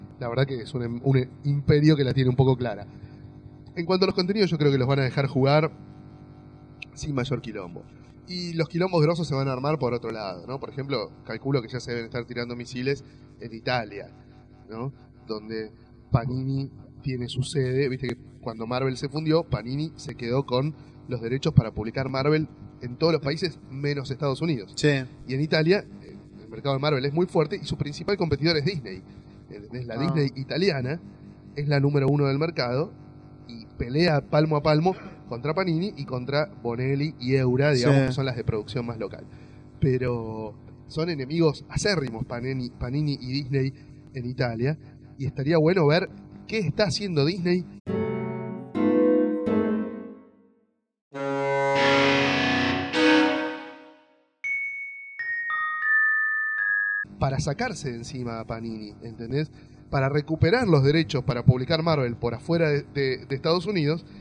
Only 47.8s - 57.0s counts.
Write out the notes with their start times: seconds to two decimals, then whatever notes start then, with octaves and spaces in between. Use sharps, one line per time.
47.87 C3 F#3 A3
48.75 A3 B3 D#4 F4
49.46 A3 A#3 C4 D#4 G#4 A#4
51.14 C#3
51.76 F#2 B3
52.94 B3 C#4 D#4 B4
54.44 C#7
55.19 A#6
55.50 D#6
55.82 A6
56.58 G#6